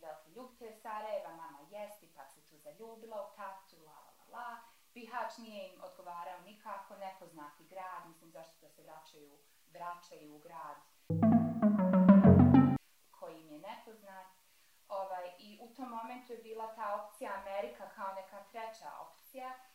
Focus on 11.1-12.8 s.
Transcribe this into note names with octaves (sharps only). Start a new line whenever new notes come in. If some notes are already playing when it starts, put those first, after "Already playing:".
Already playing: G#2 E3
A3
A#3
G#3
F#3
F#3
G3
F#2 C#3 F#3 A3
B3
C4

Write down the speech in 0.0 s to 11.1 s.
veliki ljubitelj Sarajeva, mama jest, ipak se tu zaljubila u tatu, la la la la. Bihać nije im odgovarao nikako, nepoznati grad, mislim zašto da se vraćaju, vraćaju u grad